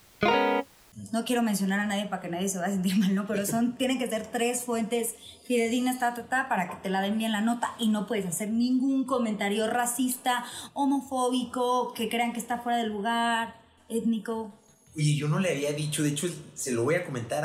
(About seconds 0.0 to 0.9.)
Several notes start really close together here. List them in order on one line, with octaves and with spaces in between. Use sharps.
G#3 F4 A#4 B3 C#4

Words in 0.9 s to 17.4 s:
No quiero mencionar a nadie para que nadie se vaya a sentir mal, ¿no? Pero son, tienen que ser tres fuentes fidedignas, ta, ta, ta, para que te la den bien la nota y no puedes hacer ningún comentario racista, homofóbico, que crean que está fuera del lugar, étnico. Oye, yo no le había dicho, de hecho se lo voy a comentar